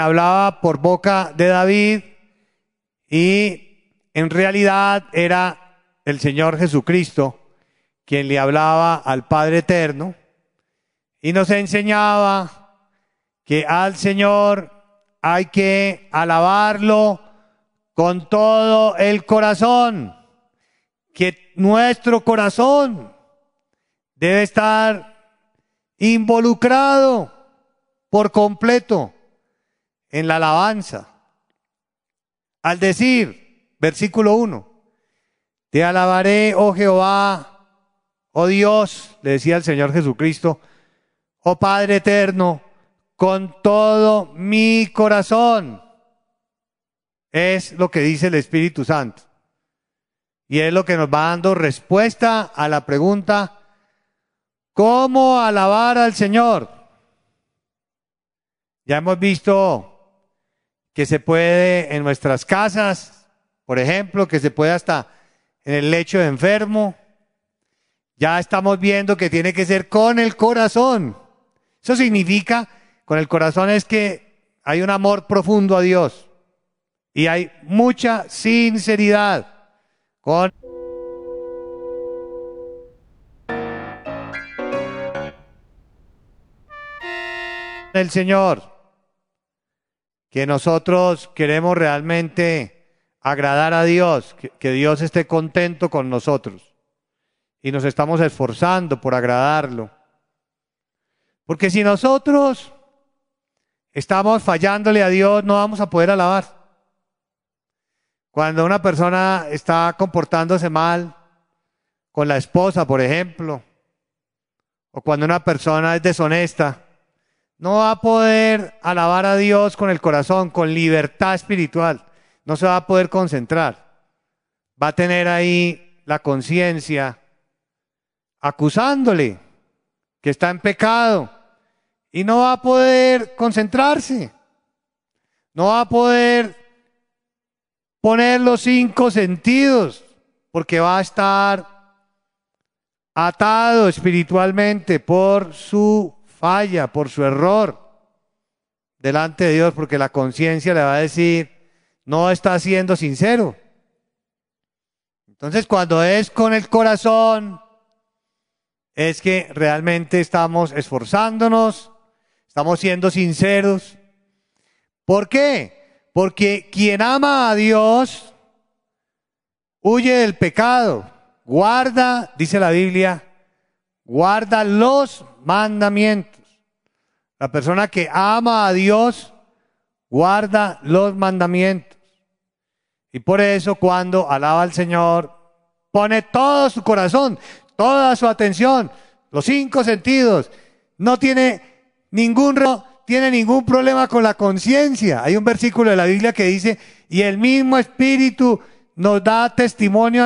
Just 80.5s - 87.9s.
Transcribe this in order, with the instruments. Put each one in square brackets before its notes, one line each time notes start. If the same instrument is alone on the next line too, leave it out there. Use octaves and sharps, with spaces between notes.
[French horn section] C4 F4 B4
[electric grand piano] G#1 A#3 E4 A#4 F#5 A6
A1 C#4 D#5 E7
F6 G6 G#6 B6 C7 D7
B3 D4 F#4 C5 C#5
G2 C3 C#5 C#6 D#7
D2 C#5 F#6
[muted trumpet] D5
[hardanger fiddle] F4 E5 [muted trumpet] A#5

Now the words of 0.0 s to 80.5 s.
hablaba por boca de David y en realidad era el Señor Jesucristo, quien le hablaba al Padre Eterno y nos enseñaba que al Señor hay que alabarlo con todo el corazón, que nuestro corazón debe estar involucrado por completo en la alabanza. Al decir, versículo 1, te alabaré, oh Jehová, oh Dios, le decía el Señor Jesucristo, oh Padre eterno, con todo mi corazón. Es lo que dice el Espíritu Santo. Y es lo que nos va dando respuesta a la pregunta, ¿cómo alabar al Señor? Ya hemos visto que se puede en nuestras casas, por ejemplo, que se puede hasta en el lecho de enfermo. Ya estamos viendo que tiene que ser con el corazón. Eso significa, con el corazón es que hay un amor profundo a Dios y hay mucha sinceridad con